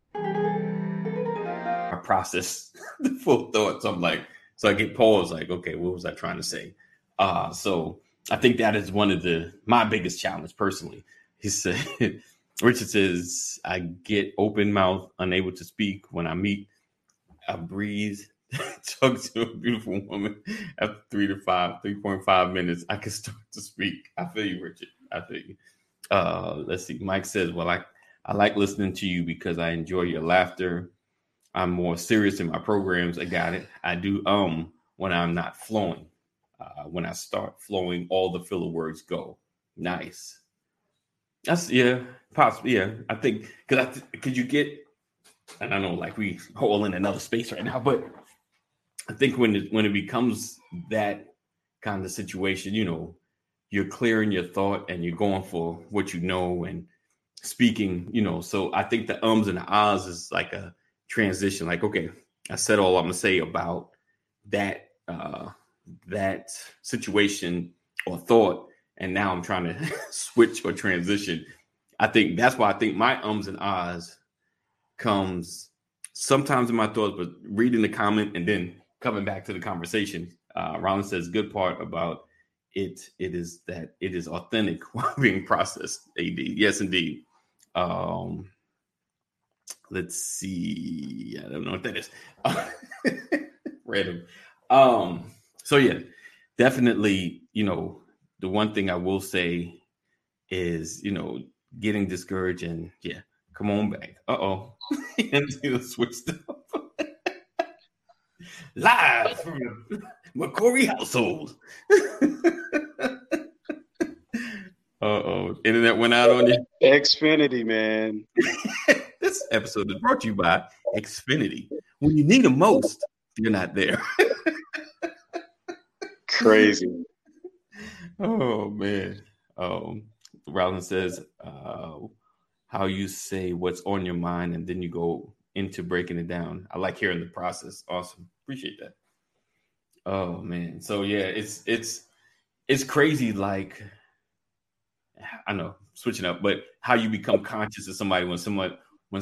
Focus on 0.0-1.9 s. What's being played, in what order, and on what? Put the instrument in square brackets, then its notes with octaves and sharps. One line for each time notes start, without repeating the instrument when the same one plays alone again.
[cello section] C3 E3 G3 [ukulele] G#4
[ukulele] G4
G#4
A4
A4
B4
A#4
[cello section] F3 A#3 D#4 G4 C5 [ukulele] G#4
[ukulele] F4
E4
F4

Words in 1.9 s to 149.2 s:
I process the full thoughts. I'm like, so I get paused, like, okay, what was I trying to say? Uh, so I think that is one of the my biggest challenge personally. He said Richard says, I get open mouth, unable to speak when I meet. I breathe, talk to a beautiful woman after three to five, 3.5 minutes. I can start to speak. I feel you, Richard. I feel you. Uh, let's see. Mike says, Well, I, I like listening to you because I enjoy your laughter. I'm more serious in my programs. I got it. I do um when I'm not flowing. Uh, when I start flowing, all the filler words go. Nice. That's yeah, possibly yeah. I think because I th- could you get, and I know like we all in another space right now, but I think when it, when it becomes that kind of situation, you know, you're clearing your thought and you're going for what you know and speaking, you know. So I think the ums and the ahs is like a transition. Like, okay, I said all I'm gonna say about that uh that situation or thought, and now I'm trying to switch or transition. I think that's why I think my ums and ahs comes sometimes in my thoughts, but reading the comment and then coming back to the conversation. Uh, Rollins says, good part about it it is that it is authentic while being processed. Ad, yes, indeed. Um, let's see. I don't know what that is. Random. Um, so yeah, definitely. You know, the one thing I will say is, you know, getting discouraged and yeah, come on back. Uh oh, switched up. Live from McCory household. uh oh, internet went out on you. Xfinity, man. this episode is brought to you by Xfinity. When you need them most, you're not there. Crazy. Oh man. Um, Rollins says, uh, "How you say what's on your mind, and then you go into breaking it down. I like hearing the process. Awesome, appreciate that. Oh man, so yeah, it's it's it's crazy. Like I know switching up, but how you become conscious of somebody when someone when